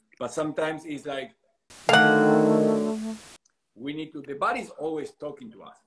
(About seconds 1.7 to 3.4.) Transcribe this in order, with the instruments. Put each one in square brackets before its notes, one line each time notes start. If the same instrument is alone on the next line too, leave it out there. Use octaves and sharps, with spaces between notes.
[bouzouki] D3 F#3 [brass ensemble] D#3 [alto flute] A3 [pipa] F5 F#5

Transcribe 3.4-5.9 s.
we need to. The body is always talking to us.